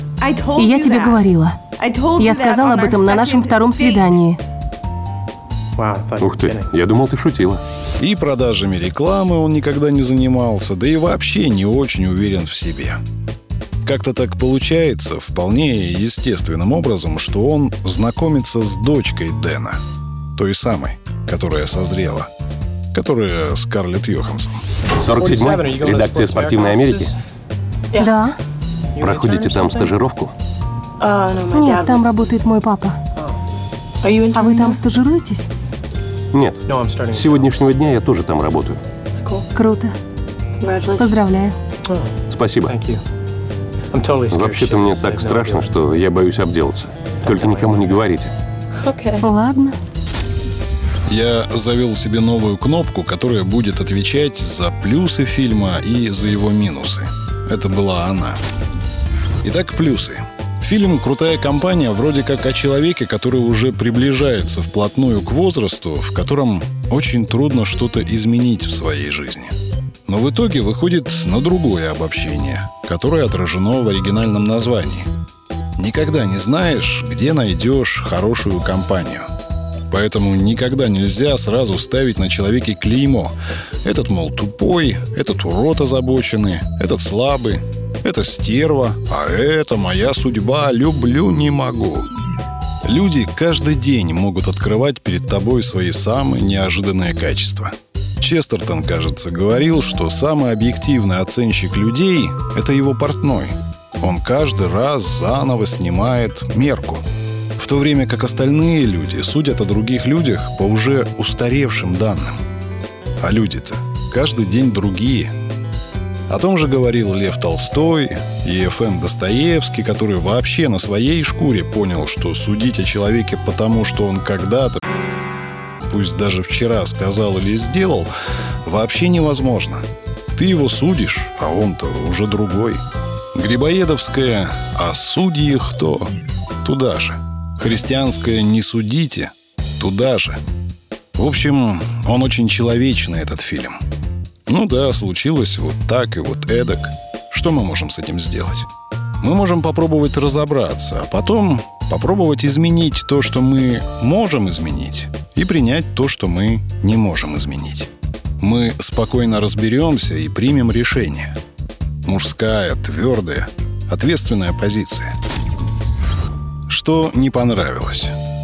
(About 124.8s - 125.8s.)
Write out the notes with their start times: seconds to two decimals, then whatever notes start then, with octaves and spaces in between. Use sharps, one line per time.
124.82 C#2 G2 F#3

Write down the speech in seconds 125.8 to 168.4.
пусть даже вчера сказал или сделал, вообще невозможно. Ты его судишь, а он-то уже другой. Грибоедовская «А судьи кто?» Туда же. Христианская «Не судите?» Туда же. В общем, он очень человечный, этот фильм. Ну да, случилось вот так и вот эдак– что мы можем с этим сделать? Мы можем попробовать разобраться, а потом попробовать изменить то, что мы можем изменить, и принять то, что мы не можем изменить. Мы спокойно разберемся и примем решение. Мужская, твердая, ответственная позиция. Что не понравилось?